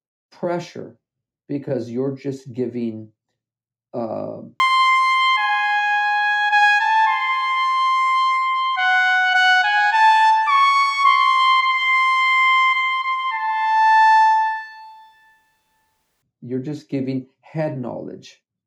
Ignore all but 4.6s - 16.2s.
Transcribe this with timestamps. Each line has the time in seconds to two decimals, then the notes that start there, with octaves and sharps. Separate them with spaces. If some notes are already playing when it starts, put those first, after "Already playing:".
Already playing: C6
5.38 G#5
6.51 G#5
6.80 A5
7.08 C6
8.78 F#5
9.34 F#5
9.63 G#5
9.92 A5
10.48 C#6
11.05 C6
11.62 C6
12.75 C6
13.03 C6
13.32 A5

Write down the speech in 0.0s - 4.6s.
pressure because you're just giving uh,